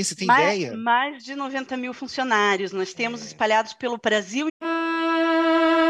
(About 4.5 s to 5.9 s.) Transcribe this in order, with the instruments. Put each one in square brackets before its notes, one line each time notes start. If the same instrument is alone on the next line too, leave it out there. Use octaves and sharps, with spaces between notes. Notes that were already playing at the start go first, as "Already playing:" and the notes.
[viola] E4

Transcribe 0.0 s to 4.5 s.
Você tem mais, ideia? Mais de 90 mil funcionários. Nós temos é. espalhados pelo Brasil